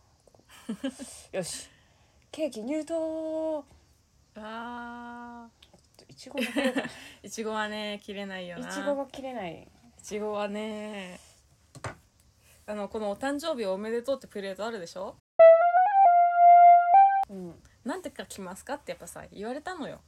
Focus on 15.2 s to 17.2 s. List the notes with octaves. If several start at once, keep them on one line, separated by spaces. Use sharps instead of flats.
E5
F5
F#5
G#5
G5
F5
G5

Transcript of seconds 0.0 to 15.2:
こう。よし。ケーキ入刀。あいちごが切れないちごはね切れないよな。いちごが切れない。いちごはねあのこの「お誕生日おめでとう」ってプレートあるでしょ？